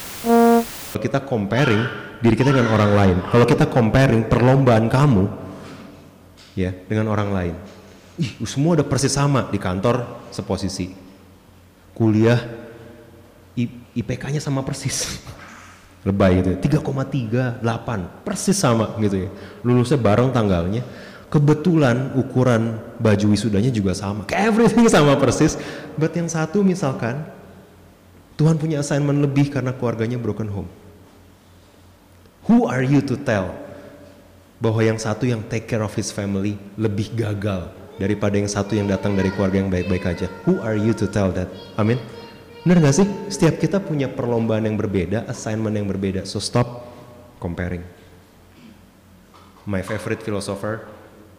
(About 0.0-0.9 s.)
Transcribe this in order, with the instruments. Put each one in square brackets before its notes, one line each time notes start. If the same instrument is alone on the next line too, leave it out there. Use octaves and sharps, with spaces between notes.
[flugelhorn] A#3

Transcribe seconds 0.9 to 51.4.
kita comparing diri kita dengan orang lain. Kalau kita comparing perlombaan kamu ya dengan orang lain ih semua udah persis sama di kantor seposisi kuliah IPK-nya sama persis lebay gitu ya 3,38 persis sama gitu ya lulusnya bareng tanggalnya Kebetulan ukuran baju wisudanya juga sama. Everything sama persis. But yang satu misalkan Tuhan punya assignment lebih karena keluarganya broken home. Who are you to tell bahwa yang satu yang take care of his family lebih gagal daripada yang satu yang datang dari keluarga yang baik-baik aja? Who are you to tell that? Amin. Benar gak sih? Setiap kita punya perlombaan yang berbeda, assignment yang berbeda. So stop comparing. My favorite philosopher,